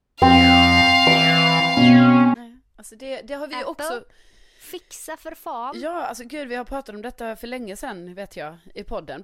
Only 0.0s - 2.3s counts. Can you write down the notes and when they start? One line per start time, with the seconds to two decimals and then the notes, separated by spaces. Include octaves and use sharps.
0.22 F2 C4 F5
1.07 E3 D6
1.77 B2 C#4